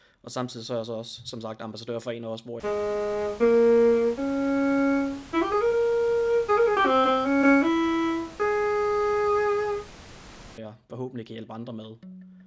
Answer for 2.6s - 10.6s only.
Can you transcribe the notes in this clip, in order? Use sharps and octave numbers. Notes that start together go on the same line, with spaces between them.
G#3
A#3
C#4
E4
G4
G#4
A#4
A#4
G#4
A#4
G#4
G4
C4
C4
C#4
C#4
E4
G#4